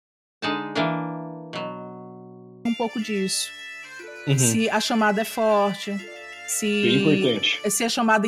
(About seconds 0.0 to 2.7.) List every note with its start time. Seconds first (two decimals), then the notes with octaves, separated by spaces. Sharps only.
0.42 D3 G#3 D#4 A5
0.75 E3 A#3 D4
1.53 B2 F#3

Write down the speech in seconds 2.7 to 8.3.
um pouco disso. Uhum. Se a chamada é forte, se, se a chamada